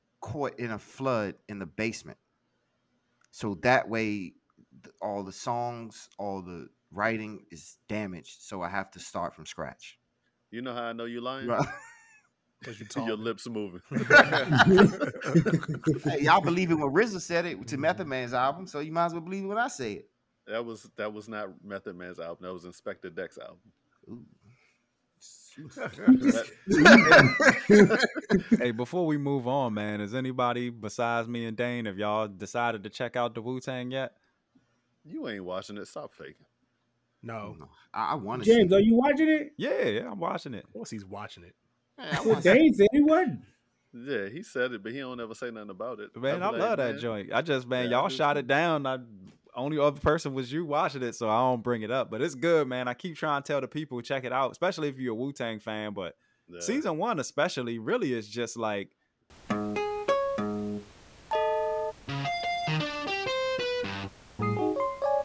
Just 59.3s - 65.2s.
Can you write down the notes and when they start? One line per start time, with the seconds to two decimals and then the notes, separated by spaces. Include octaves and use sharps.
59.50 G#2
59.76 G#4
60.09 C#5
60.38 G#2
61.31 A4 D#5 A5
62.09 C#3
62.25 F5
62.45 F5
62.68 D#3
62.80 D4
63.07 G4
63.27 C5
63.59 B4
63.84 G2
64.39 A2 G3 G#4 D#6 C7
64.56 D#4 F#4 G#4
64.76 C#5 C6
65.02 C#5 D5 G#5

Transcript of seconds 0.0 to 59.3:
caught in a flood in the basement. So that way, all the songs, all the writing is damaged. So I have to start from scratch. You know how I know you're lying? Right. Because you Your talk. lips moving. hey, y'all believe it when RZA said it to Method Man's album, so you might as well believe it when I say it. that was that was not Method Man's album. That was Inspectah Deck's album. Ooh. Hey, before we move on, man, is anybody besides me and Dane, have y'all decided to check out the Wu Tang yet? you ain't watching it. Stop faking. No. I, I want to. James, are you watching it? Yeah, yeah, I'm watching it. Of course he's watching it. Well, Dane said he wasn't. Yeah, he said it, but he don't ever say nothing about it. Man, I'll love like, that man, joint. I just, man, Yeah, y'all shot too. it down. I only other person was you watching it, so I don't bring it up. But it's good, man. I keep trying to tell the people check it out, especially if you're a Wu Tang fan. But yeah. season one, especially, really is just like